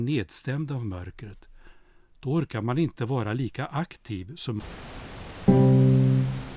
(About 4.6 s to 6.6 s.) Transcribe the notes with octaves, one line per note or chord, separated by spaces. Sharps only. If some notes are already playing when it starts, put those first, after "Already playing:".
C3 G3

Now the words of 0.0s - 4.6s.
nedstämda av mörkret. Då orkar man inte vara lika aktiv som